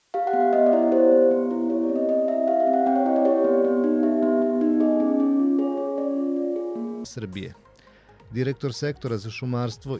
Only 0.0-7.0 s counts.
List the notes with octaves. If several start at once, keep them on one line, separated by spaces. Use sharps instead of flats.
G4 F5
F#5
B3
E5
B3 D#5
D5
E4
C#5
G4 C5
B3
B3
E4
G4 C#5
D5
C4
D#5
C4 D#5
E4 E5
G4 F5
F5
C4
F#5
C4 G5
C#5
E4 D#5
D5
G4 C#5
B3
B3
D#4
G4 E5
B3
B3
D#4
G#4 D#5
C#4
C#4
F4
G#4 C#5
C#4 C#5
C#4 D5
F4
F4
G#4
A#3